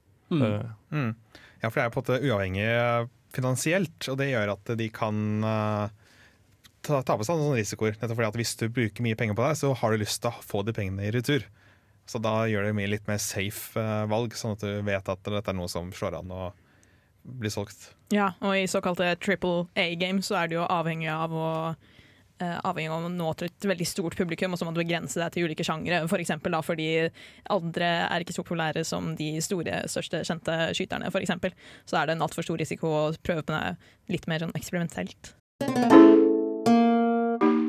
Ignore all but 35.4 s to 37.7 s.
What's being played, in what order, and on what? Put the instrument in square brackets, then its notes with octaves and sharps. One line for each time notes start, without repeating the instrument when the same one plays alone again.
[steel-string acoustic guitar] C#4
C4
B3
A#3
[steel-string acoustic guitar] A3 [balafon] C#4 E4 G#4 C5
[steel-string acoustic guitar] A#3
[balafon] A#3 D#4 G4